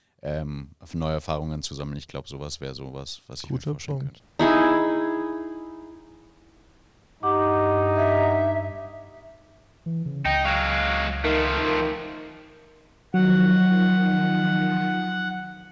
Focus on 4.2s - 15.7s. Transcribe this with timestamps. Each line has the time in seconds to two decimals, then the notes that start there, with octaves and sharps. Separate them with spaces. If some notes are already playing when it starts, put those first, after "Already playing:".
4.39 D#4 E4 G#4
7.23 G2 D#4 G4 F#5 D6
7.96 E5
9.86 E3
10.06 C#3
10.25 C#2 D#4 G5
10.45 F#3 G#3 F5
11.24 D#3 F3 A3 F5
11.58 D#3
13.14 D#3 F3 F#3 F#5